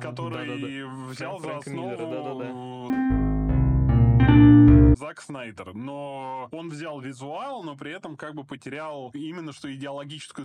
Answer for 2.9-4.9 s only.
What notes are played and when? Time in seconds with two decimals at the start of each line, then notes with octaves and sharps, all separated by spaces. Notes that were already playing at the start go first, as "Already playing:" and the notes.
Already playing: C4
3.10 G#1
3.49 C2
3.89 A#2
4.20 C4
4.28 A#2 D4
4.68 C2